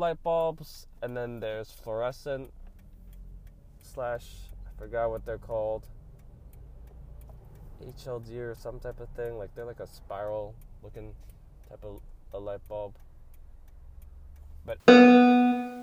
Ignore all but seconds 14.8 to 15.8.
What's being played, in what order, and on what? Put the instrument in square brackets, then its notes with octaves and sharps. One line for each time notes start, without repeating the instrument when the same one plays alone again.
[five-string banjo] B3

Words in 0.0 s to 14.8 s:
light bulbs, and then there's fluorescent slash I forgot what they're called. HLD or some type of thing. Like they're like a spiral looking type of a light bulb. But